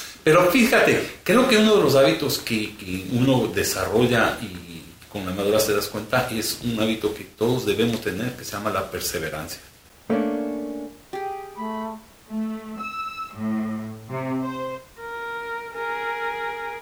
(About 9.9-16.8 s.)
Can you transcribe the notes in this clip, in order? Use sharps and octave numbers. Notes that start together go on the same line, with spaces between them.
A3 A#3 C#4 D4
G4 G#4
A3 B5
A3
E6
A2
C3
C5
A#4
G#4 A#4